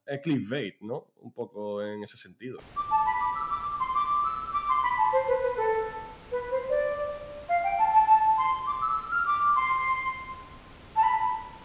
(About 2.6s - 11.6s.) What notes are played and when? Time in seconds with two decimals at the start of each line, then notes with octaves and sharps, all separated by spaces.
2.76 D6
2.90 A5
3.05 B5
3.20 D6
3.35 E6
3.50 D6
3.80 C6
3.94 D6
4.24 E6
4.53 D6
4.68 C6
4.82 B5
4.97 A5
5.12 C5
5.27 B4
5.42 B4
5.56 A4
6.31 B4
6.51 C5
6.69 D5
7.48 F5
7.63 G5
7.78 A5
7.93 A5
8.07 A5
8.37 C6
8.66 D6
8.81 E6
8.97 E6
9.11 F6
9.26 D6
9.55 C6
10.96 A5
11.03 B5